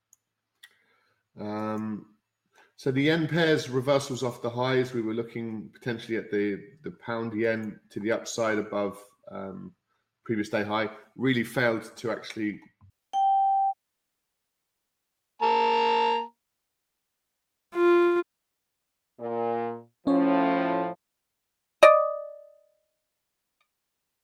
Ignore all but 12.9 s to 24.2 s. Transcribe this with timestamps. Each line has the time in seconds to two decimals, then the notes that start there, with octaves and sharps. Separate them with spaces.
13.13 G5
15.42 A#3 A5 A#5
17.76 F4
19.20 A#2
20.07 A2 F3 C#4 C#5
21.83 D5 D#5